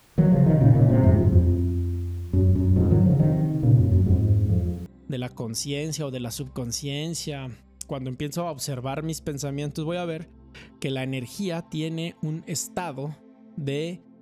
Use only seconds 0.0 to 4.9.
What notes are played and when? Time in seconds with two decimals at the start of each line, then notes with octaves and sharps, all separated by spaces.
0.18 D#3 F#3
0.32 C#3 F3
0.46 C3 D#3
0.61 A#2 C#3
0.75 A#2 C#3
0.89 G#2 C3
1.03 F2 G#2
1.18 F#2
1.32 F2
2.33 F#2
2.55 F#2
2.76 F2 G#2
2.91 D#3 F#3
3.05 C#3 F3
3.19 C3 D#3
3.63 A#2 C#3
3.77 F#2
3.91 F#2
4.06 F2 G#2
4.49 F2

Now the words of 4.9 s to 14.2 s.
de la conciencia o de la subconsciencia, cuando empiezo a observar mis pensamientos voy a ver que la energía tiene un estado de